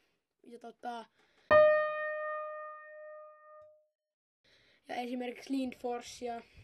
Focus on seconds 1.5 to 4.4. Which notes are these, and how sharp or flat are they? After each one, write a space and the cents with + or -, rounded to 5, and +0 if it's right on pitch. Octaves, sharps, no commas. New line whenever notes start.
D#5 -35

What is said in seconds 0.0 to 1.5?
Ja, tota,